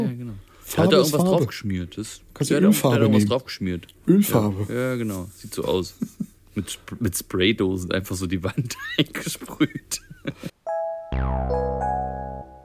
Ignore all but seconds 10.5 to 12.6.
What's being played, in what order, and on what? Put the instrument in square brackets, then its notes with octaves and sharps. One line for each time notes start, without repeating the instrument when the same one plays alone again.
[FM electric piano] E5 G#5
[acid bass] C2
[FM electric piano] B4 G#5
F#5 G#5